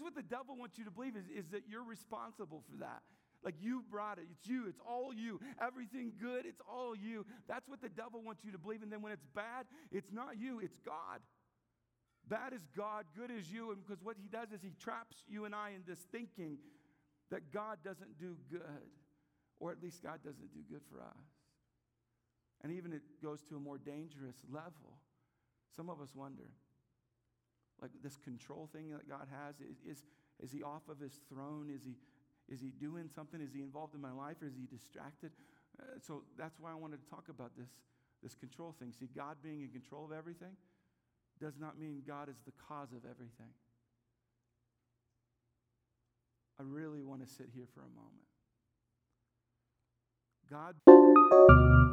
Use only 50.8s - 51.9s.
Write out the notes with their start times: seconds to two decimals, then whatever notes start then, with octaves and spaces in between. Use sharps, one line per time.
50.87 D4 F4 F#4 C5 A5
51.16 D#6
51.31 F#4 C#5 D#5
51.49 D2 B2 D6 F6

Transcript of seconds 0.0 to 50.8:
what the devil wants you to believe is, is that you're responsible for that. Like you brought it. It's you. It's all you. Everything good, it's all you. That's what the devil wants you to believe. And then when it's bad, it's not you, it's God. Bad is God, good is you. And because what he does is he traps you and I in this thinking that God doesn't do good, or at least God doesn't do good for us. And even it goes to a more dangerous level. Some of us wonder, like this control thing that God has, is, is, is he off of his throne? Is he, is he doing something? Is he involved in my life or is he distracted? Uh, so that's why I wanted to talk about this, this control thing. See, God being in control of everything does not mean God is the cause of everything. I really want to sit here for a moment. God